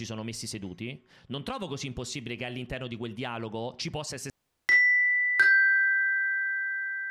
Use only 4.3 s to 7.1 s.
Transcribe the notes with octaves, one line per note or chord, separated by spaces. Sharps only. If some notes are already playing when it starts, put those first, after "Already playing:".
B6
G6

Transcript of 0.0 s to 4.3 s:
sono messi seduti non trovo così impossibile che all'interno di quel dialogo ci possa essere